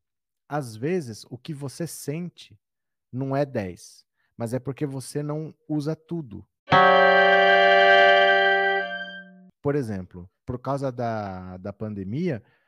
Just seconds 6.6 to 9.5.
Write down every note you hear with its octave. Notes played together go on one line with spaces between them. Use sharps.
F#3 G4 D5 F5 G6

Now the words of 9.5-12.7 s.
Por exemplo, por causa da, da pandemia,